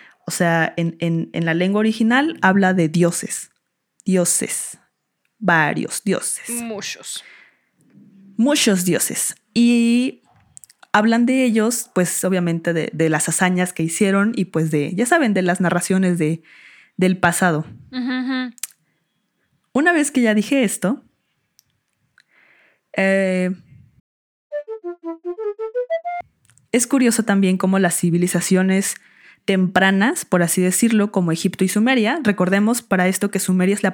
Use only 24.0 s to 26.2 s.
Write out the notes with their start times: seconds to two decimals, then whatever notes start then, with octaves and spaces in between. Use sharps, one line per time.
24.51 D5
24.67 A4
24.82 F4
25.03 E4
25.24 F4
25.37 A4
25.43 G#4
25.58 A4
25.74 B4
25.89 E5
26.04 F5